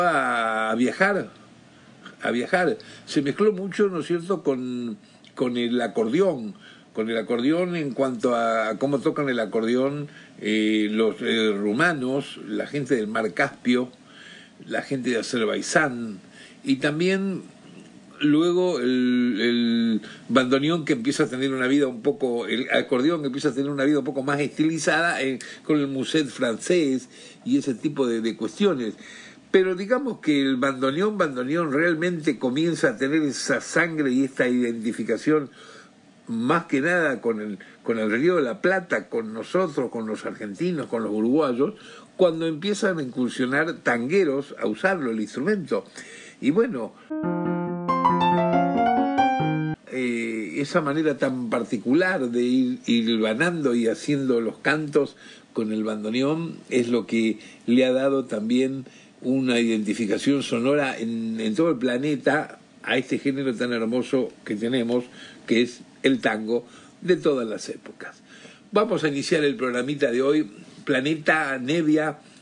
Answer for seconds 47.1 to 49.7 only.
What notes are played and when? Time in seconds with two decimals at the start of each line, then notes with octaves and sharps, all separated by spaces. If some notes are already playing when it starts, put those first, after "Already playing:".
Already playing: D#4
47.23 F3
47.45 F3
47.67 F3
47.88 C4 C6
48.05 F3 B5
48.21 A5
48.32 F3
48.37 E5
48.53 C#4 F5
48.74 A#3 F5
48.86 F#5
48.97 C#4
49.18 C4 G5
49.40 D#3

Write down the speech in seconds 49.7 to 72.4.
eh, esa manera tan particular de ir, ir y haciendo los cantos con el bandoneón es lo que le ha dado también una identificación sonora en, todo el planeta a este género tan hermoso que tenemos, que es el tango de todas las épocas. Vamos a iniciar el programita de hoy, Planeta Nevia,